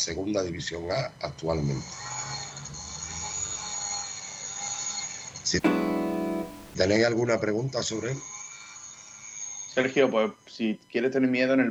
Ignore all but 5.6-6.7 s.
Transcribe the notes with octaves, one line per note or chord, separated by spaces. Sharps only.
F#3 G#3 B3 D4 E4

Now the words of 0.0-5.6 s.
segunda división A actualmente. Si